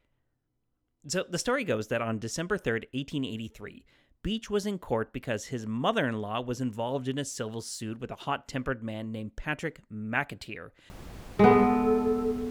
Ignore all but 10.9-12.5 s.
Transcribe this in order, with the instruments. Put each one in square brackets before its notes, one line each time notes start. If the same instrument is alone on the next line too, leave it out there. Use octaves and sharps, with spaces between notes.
[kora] G#3 B3 [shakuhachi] A4